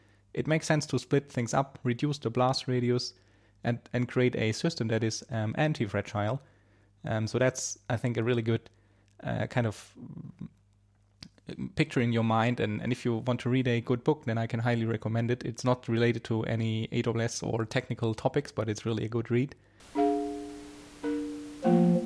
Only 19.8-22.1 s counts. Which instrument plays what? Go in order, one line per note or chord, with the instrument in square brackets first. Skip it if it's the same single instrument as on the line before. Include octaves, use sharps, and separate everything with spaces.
[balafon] D4 G#4 F5
D4 A#4
[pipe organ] F3 [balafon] A3 A#3 F4